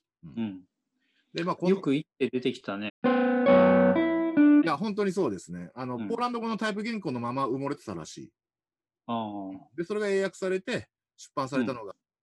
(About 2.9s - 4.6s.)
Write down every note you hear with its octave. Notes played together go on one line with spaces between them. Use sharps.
B3 C5
F#2 B3 C#5
E4
D4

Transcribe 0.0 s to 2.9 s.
うん。で、まあ、このよく言って出てきたね。